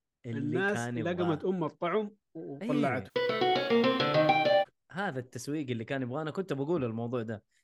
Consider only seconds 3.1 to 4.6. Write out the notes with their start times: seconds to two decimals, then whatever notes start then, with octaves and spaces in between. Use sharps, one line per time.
3.16 B4
3.29 A3
3.41 F#4
3.55 C#4
3.70 A#3
3.84 C4
4.00 D3
4.14 D#3
4.29 G5
4.45 D5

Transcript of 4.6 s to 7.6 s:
إيه، هذا التسويق اللي كان يبغاه. أنا كنت بقول الموضوع ده.